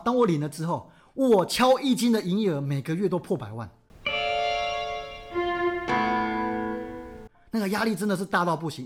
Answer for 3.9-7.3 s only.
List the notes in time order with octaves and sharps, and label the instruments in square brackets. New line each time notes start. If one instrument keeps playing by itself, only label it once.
[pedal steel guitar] A4 D5 [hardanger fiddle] C#5 F5
[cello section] F4
[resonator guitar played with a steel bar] A2 B3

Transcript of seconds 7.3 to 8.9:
那个压力真的是大到不行。